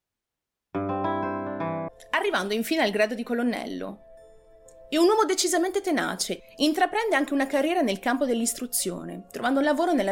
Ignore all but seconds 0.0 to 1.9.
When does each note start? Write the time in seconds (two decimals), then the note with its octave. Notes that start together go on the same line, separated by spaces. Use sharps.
0.75 G2
0.89 C4
1.04 E4
1.23 C5
1.46 D4
1.60 E3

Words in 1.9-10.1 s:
arrivando infine al grado di colonnello. È un uomo decisamente tenace, intraprende anche una carriera nel campo dell'istruzione, trovando lavoro nella